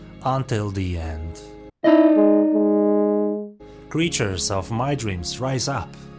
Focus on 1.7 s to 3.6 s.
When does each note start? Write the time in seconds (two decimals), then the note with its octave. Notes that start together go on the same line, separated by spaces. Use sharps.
1.84 D#4 E4 D5 D#5
2.16 G#3
2.54 G#3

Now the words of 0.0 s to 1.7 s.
until the end.